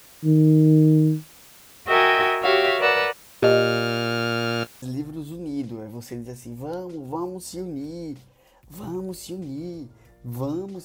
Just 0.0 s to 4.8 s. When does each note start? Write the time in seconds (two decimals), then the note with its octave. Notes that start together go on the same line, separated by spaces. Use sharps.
0.24 D#3
1.87 F#4 A#4 D#5 E5 G5 G#5
2.42 F#4 G4 C#5 E5 F5
2.79 A#4 B4 D5 F#5 E6
3.42 A#2 G4 D#5 F6